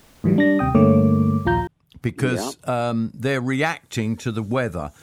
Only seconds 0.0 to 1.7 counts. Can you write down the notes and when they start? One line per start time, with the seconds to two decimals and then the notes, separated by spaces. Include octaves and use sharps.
0.24 G#2 E3 F#3 G3
0.36 G3 D4 A#6
0.59 D#2 C3 G5 D#6
0.75 G2 D3 A3 A#3 C#5 D6
1.45 A#1 D#2 F4 A#5 G6